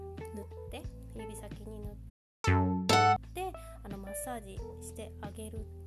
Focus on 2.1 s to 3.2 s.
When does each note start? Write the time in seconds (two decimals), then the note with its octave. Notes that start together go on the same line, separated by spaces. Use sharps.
2.44 F#2 A4
2.89 G#2 A4 F#5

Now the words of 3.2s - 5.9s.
てあのマッサージしてあげる